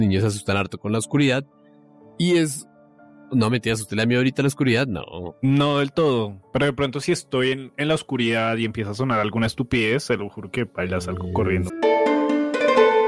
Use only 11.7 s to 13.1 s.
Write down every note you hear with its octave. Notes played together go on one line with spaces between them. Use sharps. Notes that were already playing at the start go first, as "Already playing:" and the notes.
Already playing: E4
A4 D5
D4 C5
D4
B4 C5
D5
C5
A4 B4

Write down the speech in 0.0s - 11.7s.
niños se asustan harto con la oscuridad. Y es... No, mentiras, ¿usted le da miedo ahorita a la oscuridad? No. No del todo, pero de pronto si estoy en, en la oscuridad y empieza a sonar alguna estupidez, se lo juro que bailas algo corriendo.